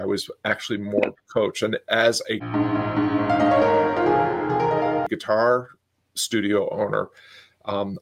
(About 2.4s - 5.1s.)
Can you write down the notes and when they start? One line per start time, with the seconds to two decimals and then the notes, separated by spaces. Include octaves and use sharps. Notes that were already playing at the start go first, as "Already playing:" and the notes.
Already playing: A#1
2.54 G#2
2.75 A#1
2.96 G#2
3.18 G#1
3.29 F5
3.40 G#2 D#5
3.51 C#5
3.62 G#1 A#4
3.83 G#1
3.97 F4
4.05 F1 G#4
4.28 D#2
4.49 F1 G#4
4.60 A#4
4.71 D#2 D#5
4.82 F5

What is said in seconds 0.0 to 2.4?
I was actually more coach, and as a